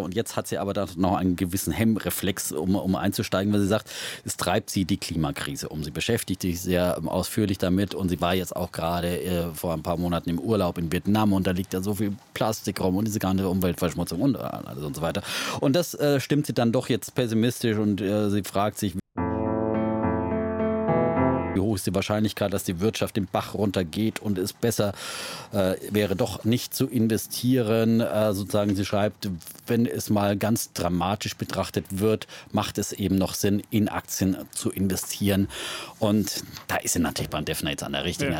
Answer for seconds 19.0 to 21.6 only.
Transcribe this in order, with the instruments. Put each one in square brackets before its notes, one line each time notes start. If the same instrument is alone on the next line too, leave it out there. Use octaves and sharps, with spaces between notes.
[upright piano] F2 [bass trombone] A2
[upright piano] F2
A3
F2
A3
A3
[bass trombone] B2 [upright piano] E3
[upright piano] F2 [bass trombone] C3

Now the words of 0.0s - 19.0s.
Und jetzt hat sie aber da noch einen gewissen Hemmreflex, um, um einzusteigen, weil sie sagt, es treibt sie die Klimakrise um. Sie beschäftigt sich sehr ähm, ausführlich damit und sie war jetzt auch gerade äh, vor ein paar Monaten im Urlaub in Vietnam und da liegt ja so viel Plastik rum und diese ganze Umweltverschmutzung und äh, alles und so weiter. Und das äh, stimmt sie dann doch jetzt pessimistisch und äh, sie fragt sich, letztendlich,